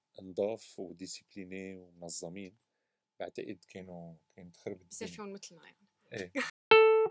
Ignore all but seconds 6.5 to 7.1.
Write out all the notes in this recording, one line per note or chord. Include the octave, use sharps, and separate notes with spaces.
A4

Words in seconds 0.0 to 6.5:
نضاف وديسيبليني ومنظمين بعتقد كانوا كانت خربت بصير فيهم مثلنا يعني. إيه